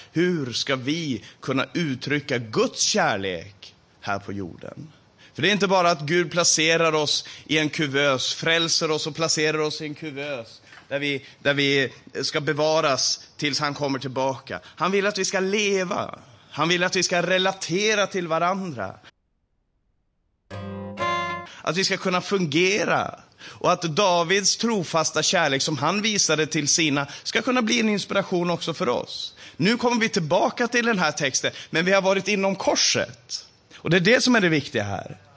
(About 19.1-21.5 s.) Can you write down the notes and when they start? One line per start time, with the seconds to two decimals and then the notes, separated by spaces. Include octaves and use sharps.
20.51 G2 F3
20.98 F#2 E3 F4 D5